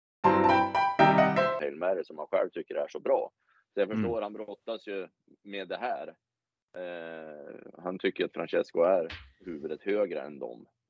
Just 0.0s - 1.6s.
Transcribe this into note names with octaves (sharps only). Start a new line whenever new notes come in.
G2 F#3 C4 E4 A5 C6
A5
G5 B5
G5 B5
C3 D#3 G3 D#4 E5 G5
D#5 F#5
C5 E5